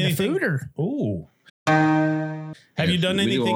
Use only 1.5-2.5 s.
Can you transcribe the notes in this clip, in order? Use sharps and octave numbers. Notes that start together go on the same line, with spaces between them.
D#3 D#4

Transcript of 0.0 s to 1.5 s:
anything? foeder. Ooh,